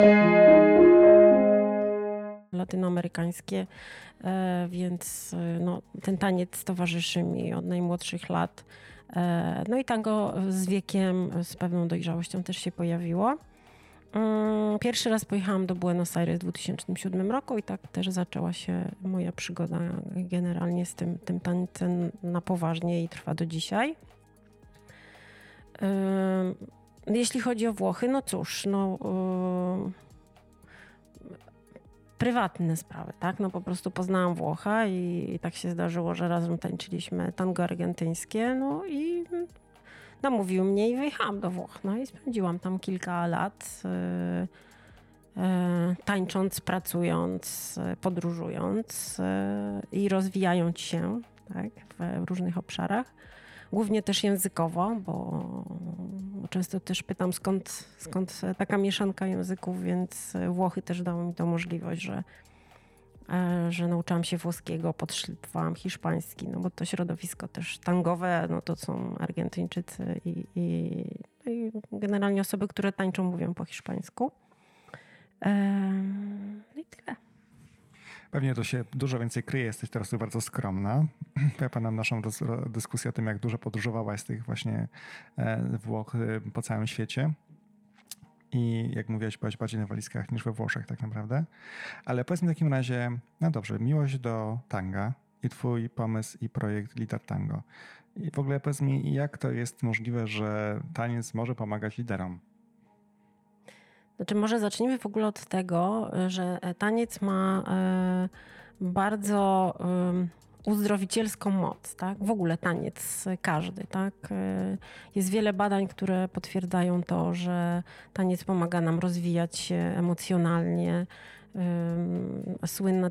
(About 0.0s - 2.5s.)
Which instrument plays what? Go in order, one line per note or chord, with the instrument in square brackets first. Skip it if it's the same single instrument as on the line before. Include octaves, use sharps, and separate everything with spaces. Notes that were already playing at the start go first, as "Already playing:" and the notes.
Already playing: [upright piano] G#3
[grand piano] F3
D#4
F4
D#5
C4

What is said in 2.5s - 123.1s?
latynoamerykańskie, e, więc e, no, ten taniec towarzyszy mi od najmłodszych lat. No i tango z wiekiem, z pewną dojrzałością też się pojawiło. Mm, pierwszy raz pojechałam do Buenos Aires w 2007 roku i tak też zaczęła się moja przygoda generalnie z tym, tym tańcem na poważnie i trwa do dzisiaj. Jeśli chodzi o Włochy, no cóż, no prywatne sprawy, tak? No po prostu poznałam Włocha i, i, tak się zdarzyło, że razem tańczyliśmy tango argentyńskie, no i namówił mnie i wyjechałam do Włoch. No i spędziłam tam kilka lat yy, yy, tańcząc, pracując, podróżując yy, i rozwijając się tak, w różnych obszarach głównie też językowo, bo często też pytam skąd, skąd taka mieszanka języków, więc Włochy też dały mi tą możliwość, że, e, że nauczyłam się włoskiego, podszlipowałam hiszpański, no bo to środowisko też tangowe, no to są Argentyńczycy i, i, no i generalnie osoby, które tańczą, mówią po hiszpańsku. No i tyle. Pewnie to się dużo więcej kryje, jesteś teraz tu bardzo skromna. Ja nam naszą dyskusję o tym, jak dużo podróżowałaś z tych właśnie e, Włoch e, po całym świecie. I jak mówiłaś, byłaś bardziej na walizkach niż we Włoszech tak naprawdę. Ale powiedz mi w takim razie, no dobrze, miłość do tanga i twój pomysł i projekt Lider Tango. I w ogóle powiedz mi, jak to jest możliwe, że taniec może pomagać liderom? Znaczy, może zacznijmy w ogóle od tego, że taniec ma e, bardzo uzdrowicielską moc, tak? W ogóle taniec każdy, tak? E, jest wiele badań, które potwierdzają to, że taniec pomaga nam rozwijać się emocjonalnie. Słynna